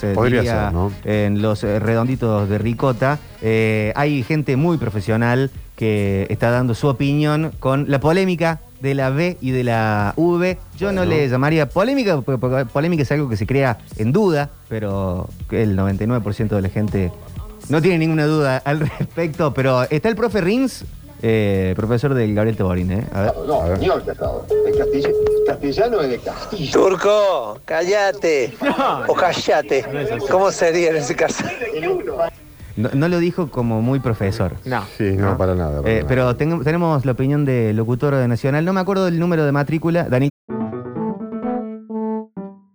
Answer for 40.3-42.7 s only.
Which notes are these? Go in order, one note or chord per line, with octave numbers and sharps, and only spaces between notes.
B2 A3
A2
B2
B2
E3 A3
G3
A3
A3
A3 B3
A3
G3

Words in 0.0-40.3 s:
eh, Podría diría, ser, ¿no? En los eh, redonditos de ricota. Eh, hay gente muy profesional que está dando su opinión con la polémica de la B y de la V. Yo no Bueno. le llamaría polémica, porque porque polémica es algo que se crea en duda, pero el 99% de la gente no tiene ninguna duda al respecto. Pero está el profe Rins Eh, profesor del Gabriel Teborín, ¿eh? A ver. No, señor Casado. El castilla- castellano es de Castilla. Turco, cállate. O cállate. ¿Cómo sería en ese caso? No, no lo dijo como muy profesor. No. Sí, no, para nada. para Eh, nada. pero tenemos la opinión del locutor de Nacional. No me acuerdo del número de matrícula. Daniel